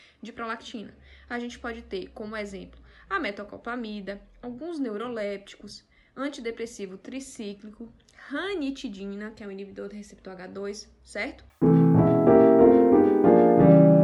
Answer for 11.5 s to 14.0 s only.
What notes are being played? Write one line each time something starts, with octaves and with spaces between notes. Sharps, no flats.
C3 E3 A3
B2 G#3 C#4 E4
A#3 C#4 E4 G4 A#4
A3 C4 F4 A#4
G#3 B3 D#4 G4
F3 A#3 D4 F4 G#4
C#3 E3 G3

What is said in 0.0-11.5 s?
de prolactina. A gente pode ter como exemplo a metoclopramida, alguns neurolépticos, antidepressivo tricíclico, ranitidina, que é um inibidor do receptor H2, certo?